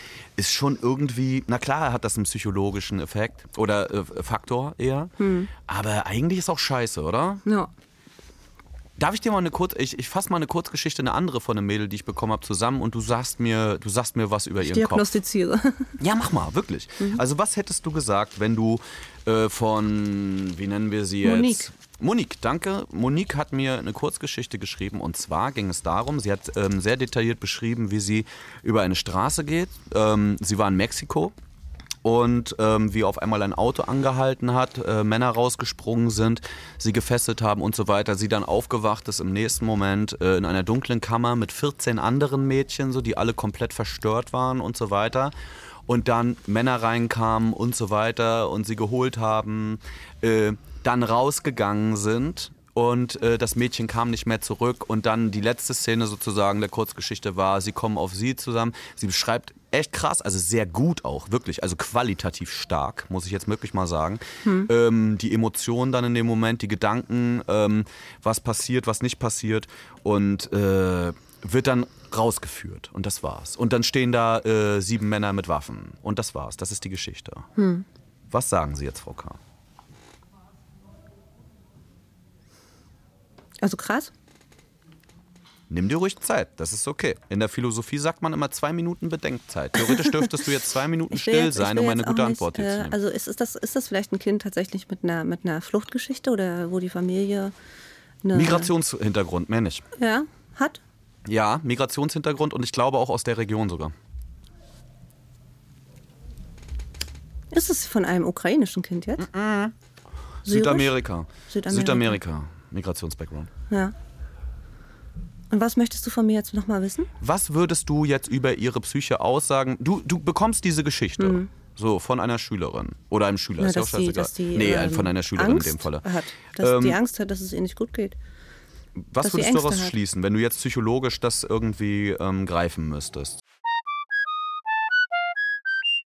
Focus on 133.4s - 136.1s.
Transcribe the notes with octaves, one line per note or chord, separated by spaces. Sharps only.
A#5
D6
G#6
D#6
A5
F#6
F5
G#6
G6
F7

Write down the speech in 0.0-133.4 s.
ist schon irgendwie, na klar hat das einen psychologischen Effekt oder äh, Faktor eher, Hm. aber eigentlich ist auch scheiße, oder? Ja. Darf ich dir mal eine kurz, ich, ich fasse mal eine Kurzgeschichte, eine andere von einem Mädel, die ich bekommen habe, zusammen und du sagst mir, du sagst mir was über ihren Kopf. Diagnostiziere. Ja, mach mal, wirklich. Mhm. Also was hättest du gesagt, wenn du äh, von, wie nennen wir sie jetzt? Monique. Monique, danke. Monique hat mir eine Kurzgeschichte geschrieben und zwar ging es darum, sie hat ähm, sehr detailliert beschrieben, wie sie über eine Straße geht. Ähm, sie war in Mexiko und ähm, wie auf einmal ein Auto angehalten hat, äh, Männer rausgesprungen sind, sie gefesselt haben und so weiter. Sie dann aufgewacht ist im nächsten Moment äh, in einer dunklen Kammer mit 14 anderen Mädchen, so die alle komplett verstört waren und so weiter. Und dann Männer reinkamen und so weiter und sie geholt haben, äh, dann rausgegangen sind und äh, das Mädchen kam nicht mehr zurück und dann die letzte Szene sozusagen der Kurzgeschichte war, sie kommen auf sie zusammen. Sie beschreibt echt krass, also sehr gut auch, wirklich, also qualitativ stark, muss ich jetzt wirklich mal sagen. Ähm, die Emotionen dann in dem Moment, die Gedanken, ähm, was passiert, was nicht passiert und äh, wird dann rausgeführt und das war's. Und dann stehen da äh, sieben Männer mit Waffen und das war's, das ist die Geschichte. Was sagen Sie jetzt, Frau K.? Also krass. Nimm dir ruhig Zeit, das ist okay. In der Philosophie sagt man immer zwei Minuten Bedenkzeit. Theoretisch dürftest du jetzt zwei Minuten still jetzt- sein, um eine gute nicht, Antwort hier zu äh, nehmen. Also ist, ist, das, ist das vielleicht ein Kind tatsächlich mit einer, mit einer Fluchtgeschichte oder wo die Familie eine, Migrationshintergrund, mehr nicht. ja, hat? Ja, Migrationshintergrund und ich glaube auch aus der Region sogar. Ist es von einem ukrainischen Kind jetzt? Syrisch? Südamerika. Südamerika. Südamerika. Migrationsbackground. Ja. Und was möchtest du von mir jetzt nochmal wissen? Was würdest du jetzt über ihre Psyche aussagen? Du, du bekommst diese Geschichte. So, von einer Schülerin. Oder einem Schüler. Na, ist ja auch dass, die, scheißegal. dass die nee, ähm, von einer Schülerin Angst in dem Falle. Hat, dass Ähm, die Angst hat, dass es ihr nicht gut geht. Was dass würdest du daraus hat. schließen, wenn du jetzt psychologisch das irgendwie ähm, greifen müsstest?